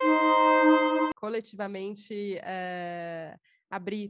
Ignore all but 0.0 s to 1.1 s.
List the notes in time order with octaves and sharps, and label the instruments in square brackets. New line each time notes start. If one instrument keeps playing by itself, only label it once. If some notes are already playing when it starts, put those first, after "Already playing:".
[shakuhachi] D#4 [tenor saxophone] C5